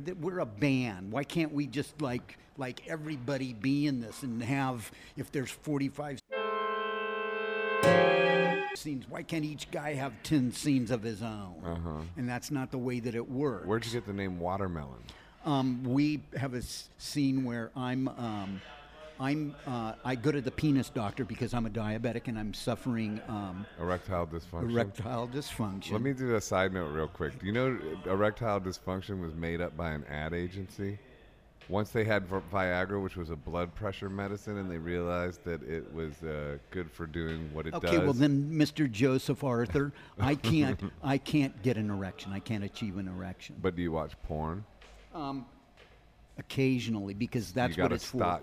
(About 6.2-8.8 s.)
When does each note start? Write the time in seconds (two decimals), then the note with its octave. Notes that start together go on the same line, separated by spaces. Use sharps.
6.32 G#3 A3 C5
7.83 D#3 F3 C#4 G4 G#5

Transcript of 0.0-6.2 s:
That we're a band. Why can't we just like like everybody be in this and have if there's 45